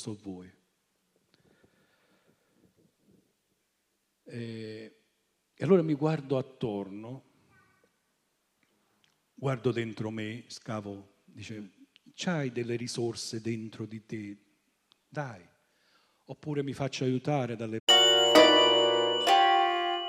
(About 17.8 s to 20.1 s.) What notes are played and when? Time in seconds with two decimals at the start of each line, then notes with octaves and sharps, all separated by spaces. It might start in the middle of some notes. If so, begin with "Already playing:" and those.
17.89 A#2 F#4 F5 F#7
18.35 D#4 E4 F#4 B4 D5
19.27 F4 G4 C#5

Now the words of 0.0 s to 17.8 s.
so voi. E, e allora mi guardo attorno, guardo dentro me, scavo, dice, c'hai delle risorse dentro di te, dai, oppure mi faccio aiutare dalle